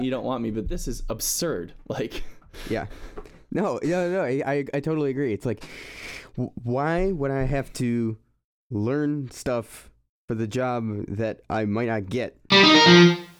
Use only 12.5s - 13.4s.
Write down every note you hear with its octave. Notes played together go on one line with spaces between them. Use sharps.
G3
D#4
A#4
F3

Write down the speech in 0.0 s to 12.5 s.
you don't want me. But this is absurd. Like, Yeah. No, no, no. I, I, I totally agree. It's like, why would I have to learn stuff for the job that I might not get?